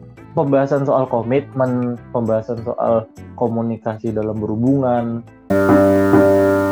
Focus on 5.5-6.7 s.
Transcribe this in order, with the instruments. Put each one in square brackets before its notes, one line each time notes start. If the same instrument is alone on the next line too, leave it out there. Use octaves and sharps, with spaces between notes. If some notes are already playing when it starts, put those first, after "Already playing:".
Already playing: [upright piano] G2
G2
G2